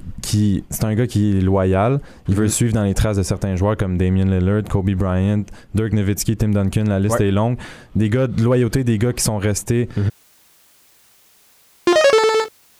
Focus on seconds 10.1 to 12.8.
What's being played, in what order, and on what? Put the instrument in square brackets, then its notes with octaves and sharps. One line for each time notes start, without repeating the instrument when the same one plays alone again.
[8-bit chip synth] F4
D#5
C#5
A4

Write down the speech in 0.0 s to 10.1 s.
qui c'est un gars qui est loyal. Il veut Mhm. suivre dans les traces de certains joueurs comme Damian Lillard, Kobe Bryant, Dirk Nowitzki, Tim Duncan. La liste Ouais. est longue. Des gars de loyauté, des gars qui sont restés Mhm.